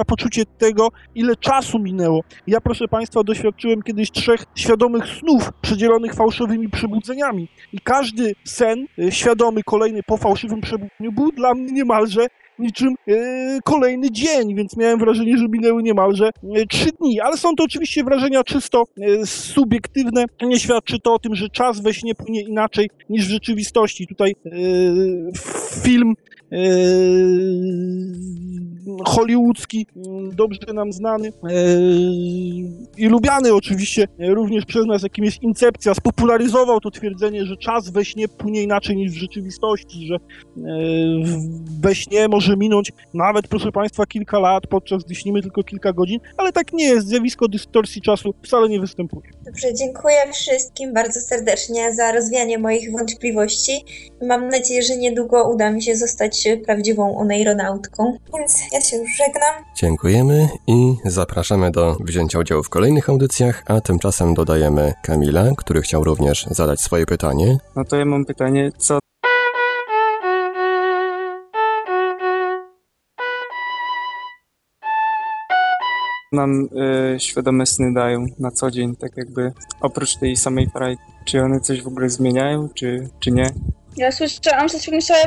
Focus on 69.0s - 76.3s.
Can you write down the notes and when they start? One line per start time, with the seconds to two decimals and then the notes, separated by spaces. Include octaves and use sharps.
69.24 B4
69.56 B4
69.90 A4
70.23 F#4
70.55 F#4
71.55 A4
71.87 F#4
72.21 F#4
73.19 B4
73.52 B5
74.84 A5
75.50 F#5
75.83 B5